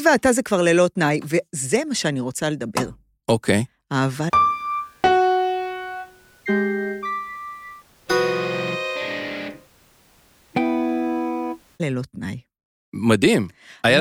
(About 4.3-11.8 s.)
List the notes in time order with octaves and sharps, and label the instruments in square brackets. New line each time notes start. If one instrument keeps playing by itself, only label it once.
[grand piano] D6
F#4
[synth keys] G#3 G4 G6 A#6 C7
D6 B6
[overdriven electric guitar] C2 F3 [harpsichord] F#4 B4 D#6 [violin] C5 D#5
[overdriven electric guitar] G#3 D4
[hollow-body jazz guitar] B3 G5 [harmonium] E4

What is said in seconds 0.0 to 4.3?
ואתה זה כבר ללא תנאי, וזה מה שאני רוצה לדבר. אוקיי. אהבה